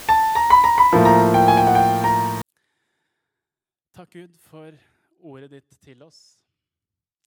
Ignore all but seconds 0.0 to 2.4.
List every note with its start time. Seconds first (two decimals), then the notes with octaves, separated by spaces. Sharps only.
0.09 A5
0.35 A#5
0.50 B5
0.64 A#5
0.78 B5
0.92 A2 F3 A#3
1.05 A#5
1.34 G5
1.48 G#5
1.57 G5
1.67 F#5
1.75 G5
2.04 A#5